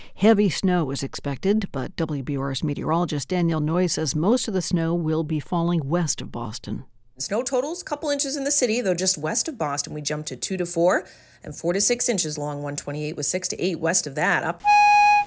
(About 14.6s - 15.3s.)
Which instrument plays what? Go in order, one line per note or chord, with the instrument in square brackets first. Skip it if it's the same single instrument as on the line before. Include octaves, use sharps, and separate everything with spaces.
[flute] G#5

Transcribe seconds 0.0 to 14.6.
Heavy snow is expected, but WBUR's meteorologist Danielle Noyes says most of the snow will be falling west of Boston. Snow totals, couple inches in the city, though just west of Boston we jump to 2 to 4 and 4 to 6 inches long, 128 with 6 to 8 west of that, up